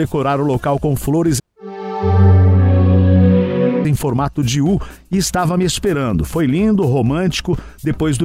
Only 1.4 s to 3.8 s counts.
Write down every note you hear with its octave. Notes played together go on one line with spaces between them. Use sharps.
G3 G4 A4
F#2
F#3 B3 C#5
C#3 F#3 B3